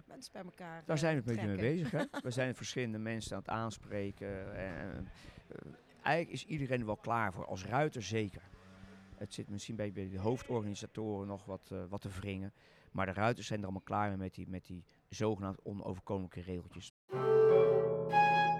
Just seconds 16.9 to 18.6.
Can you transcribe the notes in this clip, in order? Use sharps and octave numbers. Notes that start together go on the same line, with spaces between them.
C3 G#3 A3 G4
E1 C#5 D7
G#5